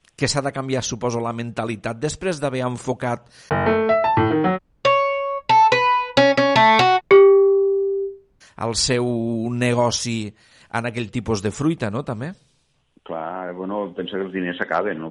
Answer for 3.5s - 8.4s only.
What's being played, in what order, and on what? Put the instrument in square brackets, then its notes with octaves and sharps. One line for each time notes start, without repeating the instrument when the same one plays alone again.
[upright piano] F#1
A3
E5
A5
A2
D#3
F#3
[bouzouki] C#5
A4
B4
C#4
C#4
A3
F#4
[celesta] G4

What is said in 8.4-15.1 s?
el seu negoci en aquell tipus de fruita, no, també? Clar, bueno, pensa que els diners s'acaben, no?